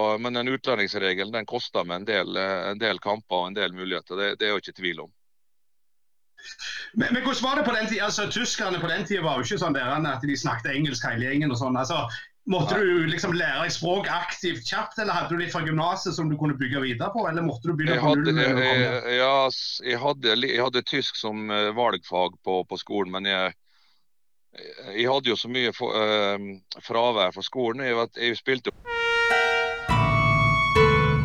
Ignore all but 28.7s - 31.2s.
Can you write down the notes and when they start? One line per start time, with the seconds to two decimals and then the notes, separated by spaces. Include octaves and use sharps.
28.87 A#4
29.30 E5 F#5 G5
29.89 A1 A#2 D3 E5 B5 C#6 D6
30.75 E1 D2 A4 B4 C5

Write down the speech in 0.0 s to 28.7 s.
men den utlendingsregelen den koster meg en del, en del, kamper og en del muligheter. Det, det er jo ikke tvil om. Men, men, hvordan var det på den tida? Altså, Tyskerne på den tida var jo ikke sånn der at de snakket engelsk hele gjengen. og sånn. Altså, Måtte du liksom lære deg språk aktivt kjapt, eller hadde du litt fra gymnaset som du kunne bygge videre på? Eller måtte du begynne på null? Jeg, jeg, jeg hadde, jeg hadde, tysk som eh, valgfag på, på skolen, men jeg, jeg hadde jo så mye for, eh, fravær fra skolen. Jeg, jeg, spilte